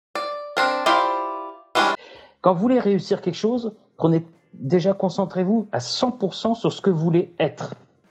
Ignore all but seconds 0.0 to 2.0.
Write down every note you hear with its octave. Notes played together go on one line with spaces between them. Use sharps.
D5
C4 D4 A#4
E4 F4 G4 C5 D5
E3 G3 G#3 C#4 D4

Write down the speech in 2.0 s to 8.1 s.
Quand vous voulez réussir quelque chose, prenez déjà concentrez-vous à 100% sur ce que vous voulez être.